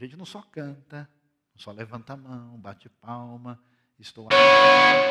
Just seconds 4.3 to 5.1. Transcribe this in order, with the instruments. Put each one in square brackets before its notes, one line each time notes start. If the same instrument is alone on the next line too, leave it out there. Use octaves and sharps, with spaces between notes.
[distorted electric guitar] D3 B3 [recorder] C#5